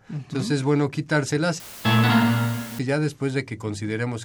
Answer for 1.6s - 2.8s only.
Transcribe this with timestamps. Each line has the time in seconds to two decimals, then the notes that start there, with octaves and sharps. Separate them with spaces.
1.85 A#2 A3
2.04 B3
2.10 A#3